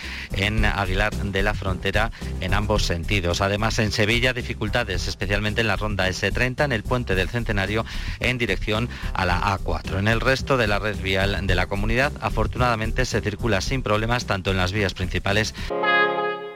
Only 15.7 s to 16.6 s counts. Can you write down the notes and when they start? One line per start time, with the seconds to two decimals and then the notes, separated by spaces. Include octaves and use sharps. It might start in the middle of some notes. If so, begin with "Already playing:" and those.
Already playing: C#3 F3 G#3
15.84 G#4
16.15 G#4